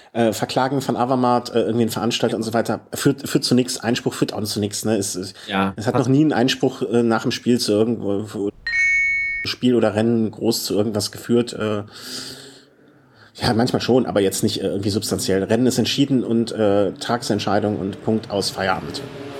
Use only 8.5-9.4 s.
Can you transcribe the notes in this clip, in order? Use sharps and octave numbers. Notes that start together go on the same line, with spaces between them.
A#6
C#7
A#6